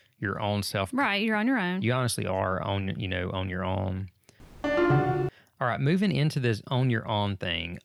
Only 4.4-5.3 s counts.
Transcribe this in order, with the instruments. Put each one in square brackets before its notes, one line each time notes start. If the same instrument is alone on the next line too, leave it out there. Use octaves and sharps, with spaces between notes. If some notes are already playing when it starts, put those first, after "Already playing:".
[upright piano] D4
F4
[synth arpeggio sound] C#3 [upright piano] F#4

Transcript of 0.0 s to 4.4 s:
your own self. Right. You're on your own. You honestly are on, you know, on your own.